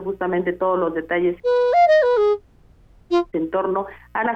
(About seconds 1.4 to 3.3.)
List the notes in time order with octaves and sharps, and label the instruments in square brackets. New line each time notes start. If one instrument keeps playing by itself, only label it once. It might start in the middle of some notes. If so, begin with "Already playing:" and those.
[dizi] B4
F5
D#5
B4
G#4
F4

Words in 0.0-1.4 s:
justamente todos los detalles